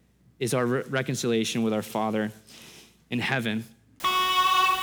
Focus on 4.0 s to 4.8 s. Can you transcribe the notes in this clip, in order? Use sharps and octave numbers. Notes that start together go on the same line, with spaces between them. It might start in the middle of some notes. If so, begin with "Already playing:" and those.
F#4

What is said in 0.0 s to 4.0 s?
is our re- reconciliation with our Father in heaven.